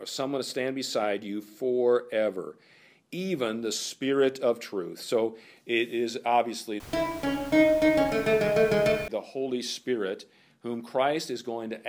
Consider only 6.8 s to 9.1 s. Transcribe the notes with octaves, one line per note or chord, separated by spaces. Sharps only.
E4
C#4
D#4
D#4
C#4
A3
A3
G#3
A3
G#3
A3